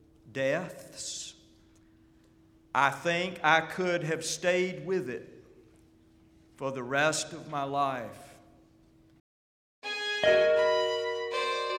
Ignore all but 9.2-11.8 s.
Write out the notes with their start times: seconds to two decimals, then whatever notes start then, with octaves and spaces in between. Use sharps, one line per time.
9.83 G#4 G#5
10.24 F#4 A#4 D#5
10.56 B5
11.31 C5 D5